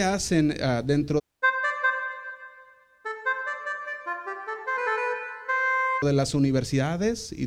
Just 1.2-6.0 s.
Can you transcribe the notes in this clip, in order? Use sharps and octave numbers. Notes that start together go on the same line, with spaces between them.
C5
D5
C5
A4
C5
D5
D5
D5
F4
G4
A4
C5
B4
A4
B4
C5